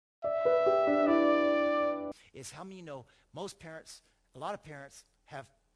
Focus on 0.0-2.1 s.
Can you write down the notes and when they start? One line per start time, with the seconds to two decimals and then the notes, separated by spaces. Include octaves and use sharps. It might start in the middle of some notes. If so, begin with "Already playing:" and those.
0.24 D5 E5
0.45 B4
0.66 G4
0.87 D4
1.07 E4 D5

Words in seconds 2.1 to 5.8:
is how many know most parents, a lot of parents have